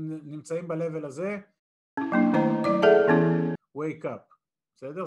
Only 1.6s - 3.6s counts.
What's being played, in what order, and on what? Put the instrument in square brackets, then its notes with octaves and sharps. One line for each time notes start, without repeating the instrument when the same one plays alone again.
[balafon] C#4 E4
F#3 A#3 D4 E4
D#3 A3 E4 C5 D#5 A#5
F#3 E4 D5 D6
G#4 A4 D5 E5 F#5 A5
E3 B3 C#4 E4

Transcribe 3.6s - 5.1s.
wake up, בסדר?